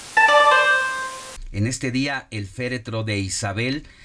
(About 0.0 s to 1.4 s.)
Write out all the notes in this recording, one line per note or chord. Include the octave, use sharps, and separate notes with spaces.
A5
D5
D5
C5